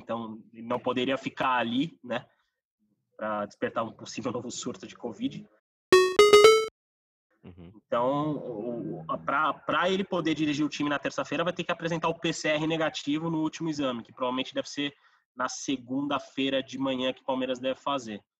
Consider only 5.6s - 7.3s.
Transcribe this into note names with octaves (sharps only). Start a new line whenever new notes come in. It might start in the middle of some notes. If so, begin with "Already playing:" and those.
F#4
G#4
G#4
A4